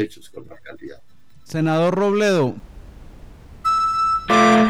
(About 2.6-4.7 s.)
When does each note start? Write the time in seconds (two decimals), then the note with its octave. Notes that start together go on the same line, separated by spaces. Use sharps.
3.65 E6
4.30 A3 F4 D6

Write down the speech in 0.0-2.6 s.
hechos, con la realidad. Senador Robledo,